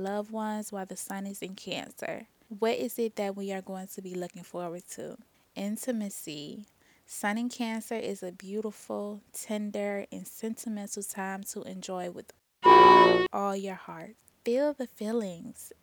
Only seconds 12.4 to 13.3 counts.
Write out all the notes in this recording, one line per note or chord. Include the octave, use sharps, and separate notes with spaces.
A#1 F#4 B5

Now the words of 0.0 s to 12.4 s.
loved ones while the sun is in Cancer. What is it that we are going to be looking forward to? Intimacy. Sun in Cancer is a beautiful, tender, and sentimental time to enjoy with